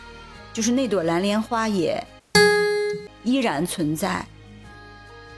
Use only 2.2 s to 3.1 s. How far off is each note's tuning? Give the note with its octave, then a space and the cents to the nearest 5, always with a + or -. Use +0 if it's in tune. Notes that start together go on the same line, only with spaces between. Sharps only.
G#4 +0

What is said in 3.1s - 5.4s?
依然存在。